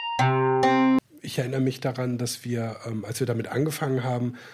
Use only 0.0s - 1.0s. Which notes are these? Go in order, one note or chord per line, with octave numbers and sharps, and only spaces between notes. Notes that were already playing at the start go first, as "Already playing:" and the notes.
Already playing: A#5
C3
C4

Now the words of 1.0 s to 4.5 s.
ich erinnere mich daran, dass wir, ähm, als wir damit angefangen haben,